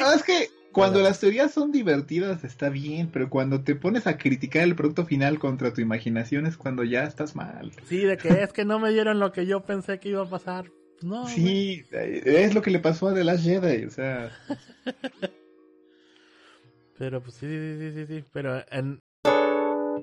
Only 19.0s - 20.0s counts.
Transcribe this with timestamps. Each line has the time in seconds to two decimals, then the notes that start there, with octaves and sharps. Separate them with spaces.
19.25 D4 G#4 A4 B4 C#5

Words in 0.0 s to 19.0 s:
es que cuando las teorías son divertidas está bien, pero cuando te pones a criticar el producto final contra tu imaginación es cuando ya estás mal. Sí, de que es que no me dieron lo que yo pensé que iba a pasar. No. Sí, es lo que le pasó a The Last Jedi, o sea. Pero pues sí, sí, sí, sí, pero en...